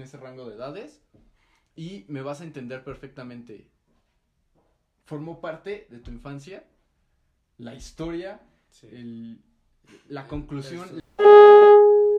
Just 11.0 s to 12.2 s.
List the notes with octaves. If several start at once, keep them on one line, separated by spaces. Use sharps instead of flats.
G#4